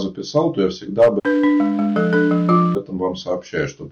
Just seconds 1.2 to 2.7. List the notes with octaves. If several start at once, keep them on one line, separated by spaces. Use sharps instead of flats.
D4 B4
D4
G#3
G#3
F3 A4
D4 A4
F3
F3 F4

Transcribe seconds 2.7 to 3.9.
этом вам сообщаю, чтобы